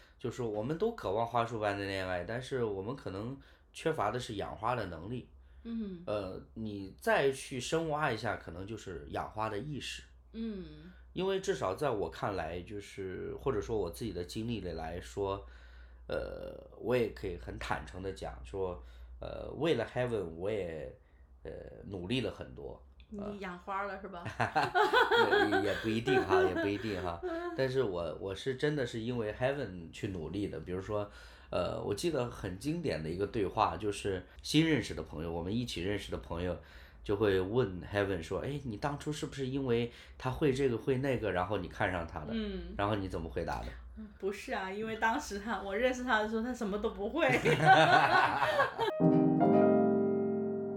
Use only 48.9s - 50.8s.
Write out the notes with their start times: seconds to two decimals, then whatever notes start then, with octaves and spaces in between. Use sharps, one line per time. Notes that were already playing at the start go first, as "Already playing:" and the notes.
Already playing: D#5
49.00 F1 F2 C3 D#3
49.40 A2 G3 C4 D#4 F5
49.53 D#5
49.61 F5